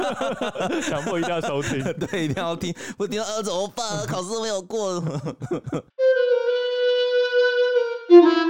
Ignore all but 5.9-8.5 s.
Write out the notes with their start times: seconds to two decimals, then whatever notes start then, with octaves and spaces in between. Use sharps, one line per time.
5.98 C5
6.14 B4
6.31 A#4
6.47 B4
7.73 B4
7.76 A#4
8.09 F4
8.21 D#4
8.25 E4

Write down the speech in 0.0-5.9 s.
强迫一定要收听，对，一定要听。不听到呃，怎么办？考试没有过，